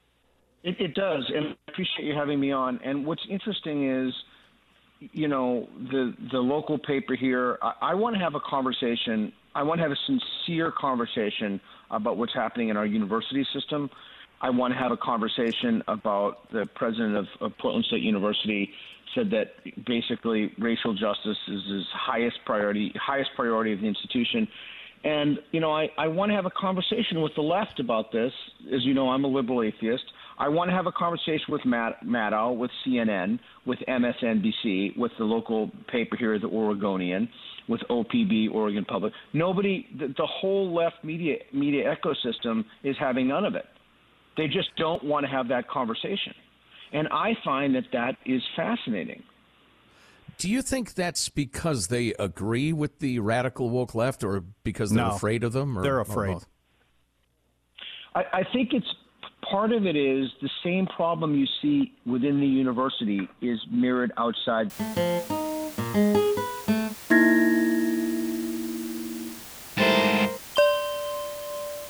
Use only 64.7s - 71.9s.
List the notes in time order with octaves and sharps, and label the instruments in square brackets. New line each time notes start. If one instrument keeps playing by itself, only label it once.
[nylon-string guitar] A3
F3
D#4
A#2
G#3
G#4
B4
A3
[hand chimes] A#3 D#4 E4 G#6 A#6
[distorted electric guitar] G#2 A5 [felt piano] G3 A3 E4 [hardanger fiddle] A#4 C5
[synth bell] D5 C6 G7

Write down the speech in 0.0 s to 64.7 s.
It, it does, and I appreciate you having me on. And what's interesting is, you know, the the local paper here. I, I want to have a conversation. I want to have a sincere conversation about what's happening in our university system. I want to have a conversation about the president of, of Portland State University said that basically racial justice is his highest priority, highest priority of the institution. And, you know, I, I want to have a conversation with the left about this. As you know, I'm a liberal atheist. I want to have a conversation with Matt, Maddow, with CNN, with MSNBC, with the local paper here, the Oregonian, with OPB, Oregon Public. Nobody, the, the whole left media media ecosystem is having none of it. They just don't want to have that conversation. And I find that that is fascinating. Do you think that's because they agree with the radical woke left or because they're No. afraid of them? Or, They're afraid. both? I, I think it's part of it is the same problem you see within the university is mirrored outside